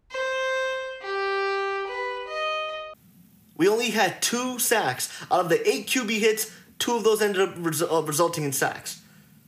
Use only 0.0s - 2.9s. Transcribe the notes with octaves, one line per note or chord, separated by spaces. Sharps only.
C5
G4
B4
D#5